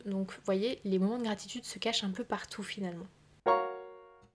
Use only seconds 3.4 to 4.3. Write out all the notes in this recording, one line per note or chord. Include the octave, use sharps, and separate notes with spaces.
F#4 A#4 C#5 F5 A#5 C#6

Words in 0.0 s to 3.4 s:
Donc, voyez, les moments de gratitude se cachent un peu partout finalement.